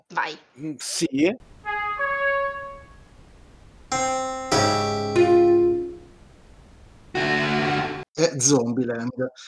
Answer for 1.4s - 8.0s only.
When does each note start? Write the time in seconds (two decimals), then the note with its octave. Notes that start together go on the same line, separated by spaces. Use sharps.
1.65 G#4
1.99 C#5
3.92 C4
4.52 G#2 C#3 C#4 G4 E5
5.16 F4
7.15 D3 F#4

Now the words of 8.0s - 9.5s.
È Zombieland.